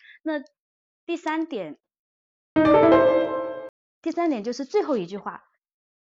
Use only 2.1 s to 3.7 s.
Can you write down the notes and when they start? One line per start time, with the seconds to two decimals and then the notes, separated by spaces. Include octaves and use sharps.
2.56 D#4
2.65 D5
2.74 A4
2.83 E4
2.92 C5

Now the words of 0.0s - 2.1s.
那第三点，